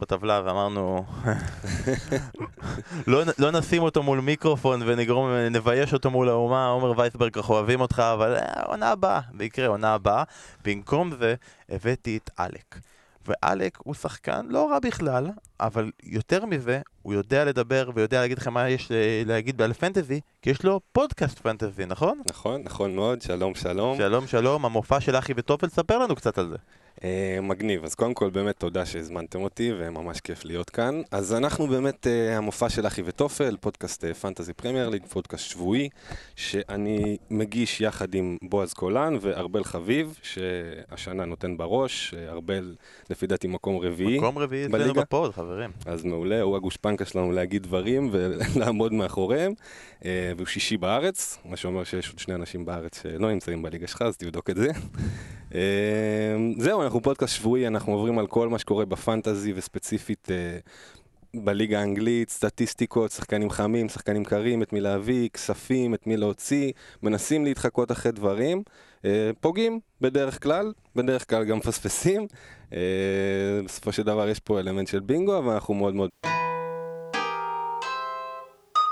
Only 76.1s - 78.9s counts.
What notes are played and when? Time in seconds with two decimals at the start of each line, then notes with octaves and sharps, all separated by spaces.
76.24 E3 B4 A#5
77.14 G4 G#4 A#4 G5
77.82 C5 E5
78.75 D#6